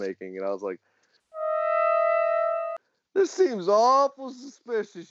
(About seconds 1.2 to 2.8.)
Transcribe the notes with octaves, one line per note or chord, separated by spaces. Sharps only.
D#5 E5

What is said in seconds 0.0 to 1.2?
making, and I was like,